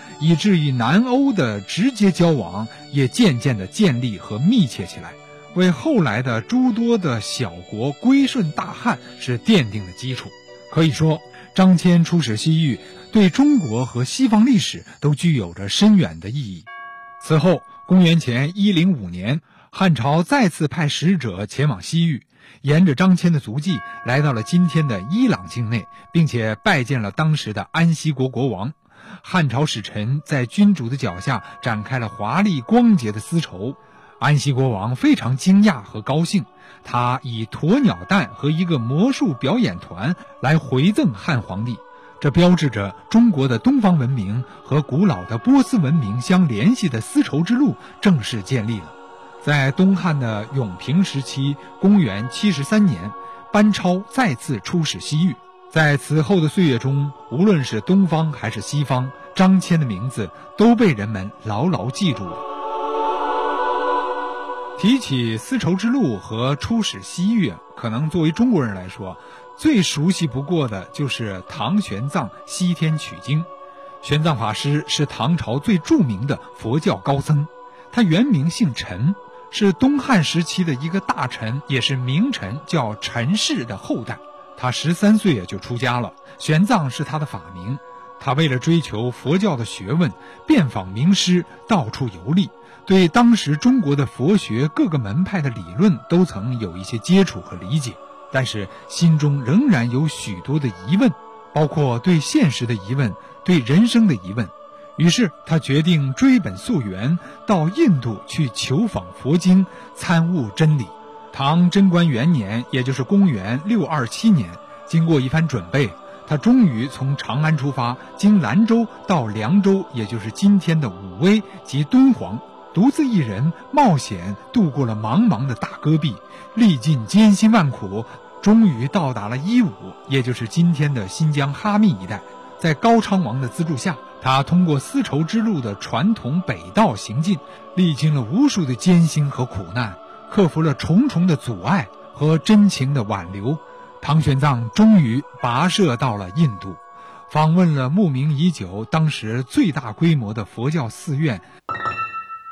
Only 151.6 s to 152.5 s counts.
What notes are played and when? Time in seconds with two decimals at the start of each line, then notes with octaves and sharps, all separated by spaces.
151.69 E6
151.74 A#6
151.80 A6
151.85 E6
151.91 E7